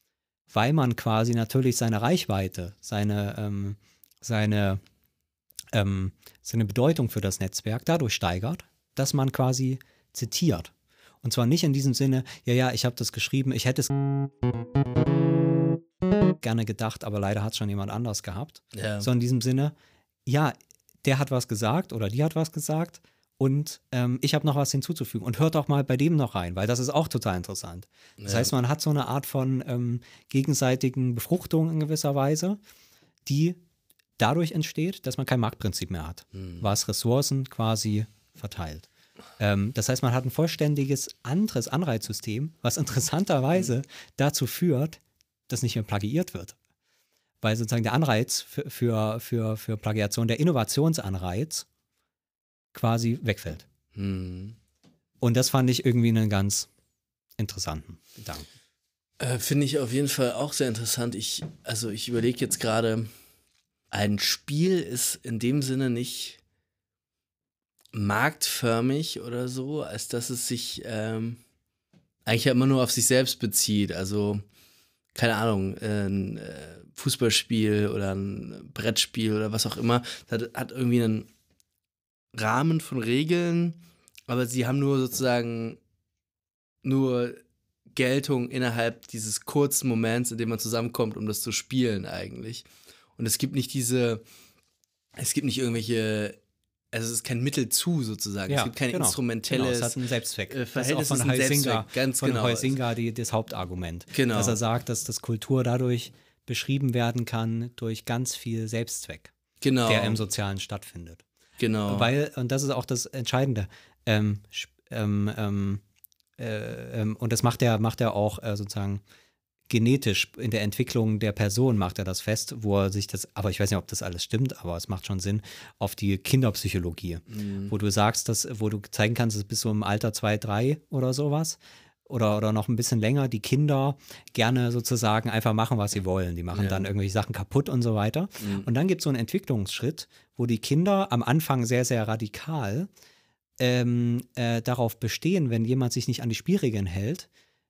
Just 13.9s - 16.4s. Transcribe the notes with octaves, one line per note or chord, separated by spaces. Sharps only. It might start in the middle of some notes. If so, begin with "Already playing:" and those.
Already playing: C#3
B2
A#2
C#3
B2
B2 D#3
C#3 E3
F#3
G#3
D#3 F#3